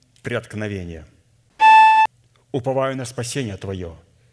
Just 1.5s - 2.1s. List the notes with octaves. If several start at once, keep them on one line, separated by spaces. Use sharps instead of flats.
A5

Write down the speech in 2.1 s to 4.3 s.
Уповаю на спасение Твое.